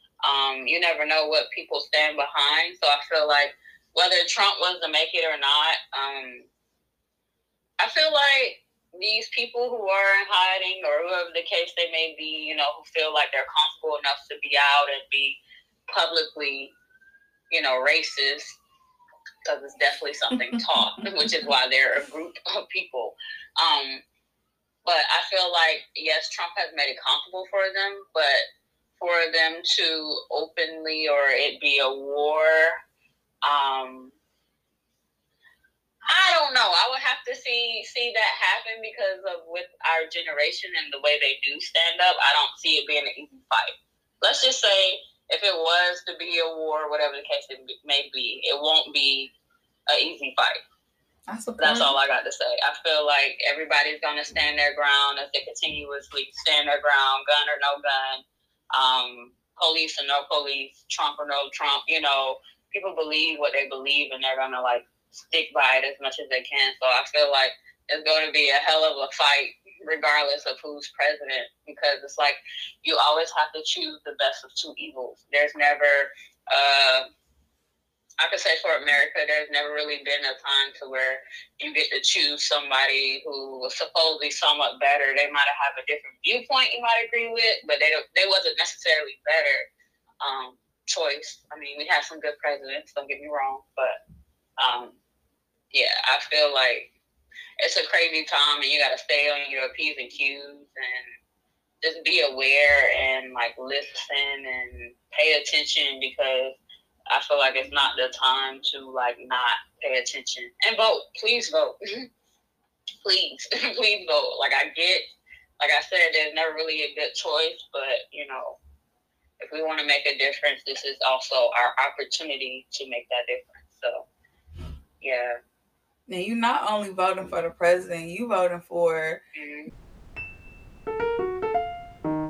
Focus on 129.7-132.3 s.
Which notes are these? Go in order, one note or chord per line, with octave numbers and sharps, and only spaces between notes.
E7
A4
A#4
F#4
A4
F5
D#3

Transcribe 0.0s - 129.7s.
um, you never know what people stand behind. So I feel like whether Trump was to make it or not, um, I feel like these people who are in hiding or whoever the case they may be, you know, who feel like they're comfortable enough to be out and be publicly, you know, racist, because it's definitely something taught, which is why they're a group of people. Um, but I feel like yes, Trump has made it comfortable for them, but for them to openly or it be a war, um, I don't know. I would have to see see that happen because of with our generation and the way they do stand up. I don't see it being an easy fight. Let's just say if it was to be a war, whatever the case it may be, it won't be an easy fight. That's all I got to say. I feel like everybody's gonna stand their ground as they continuously stand their ground, gun or no gun, um, police or no police, Trump or no Trump. You know, people believe what they believe, and they're gonna like stick by it as much as they can. So I feel like it's going to be a hell of a fight, regardless of who's president, because it's like you always have to choose the best of two evils. There's never, uh, I could say for America, there's never really been a time to where you get to choose somebody who was supposedly somewhat better. They might have a different viewpoint you might agree with, but they don't, they wasn't necessarily better um, choice. I mean, we had some good presidents. Don't get me wrong, but um, yeah, I feel like it's a crazy time, and you got to stay on your p's and q's and just be aware and like listen and pay attention because I feel like it's not the time to like not pay attention and vote. Please vote. please, please vote. Like I get, like I said, there's never really a good choice, but you know, if we want to make a difference, this is also our opportunity to make that difference. So, yeah. Now you're not only voting for the president, you voting for mm-hmm.